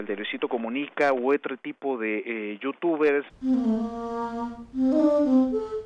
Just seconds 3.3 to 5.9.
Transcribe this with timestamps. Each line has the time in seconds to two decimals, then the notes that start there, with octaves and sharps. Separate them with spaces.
3.42 C4
3.54 A#3
3.65 A3
3.76 A#3
4.74 C4
4.92 D#4
5.00 D4
5.25 C4
5.51 A4